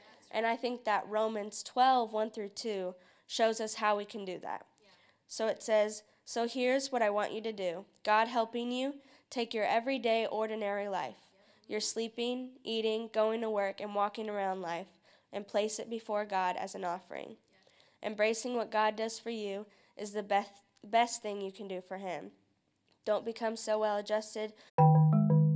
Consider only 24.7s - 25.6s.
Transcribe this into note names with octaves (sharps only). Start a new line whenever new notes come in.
D#3 G5
D#3
G#3
D#3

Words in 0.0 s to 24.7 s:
And I think that Romans 12, 1 through 2, shows us how we can do that. So it says, So here's what I want you to do God helping you, take your everyday, ordinary life. You're sleeping, eating, going to work, and walking around life, and place it before God as an offering. Embracing what God does for you is the best, best thing you can do for Him. Don't become so well adjusted